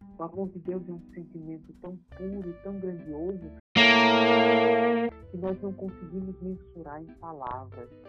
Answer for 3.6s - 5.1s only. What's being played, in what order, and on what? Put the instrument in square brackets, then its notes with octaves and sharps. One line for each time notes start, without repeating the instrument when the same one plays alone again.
[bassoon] A2 [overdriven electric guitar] A#3